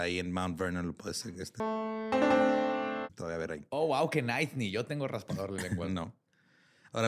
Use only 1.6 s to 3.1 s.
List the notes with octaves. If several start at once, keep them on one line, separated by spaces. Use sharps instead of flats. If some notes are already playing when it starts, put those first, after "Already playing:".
Already playing: A3
C4
D4
C4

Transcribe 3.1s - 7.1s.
todavía ver ahí. Oh, wow, qué nice. Ni yo tengo raspador de lenguas. no. Ahora,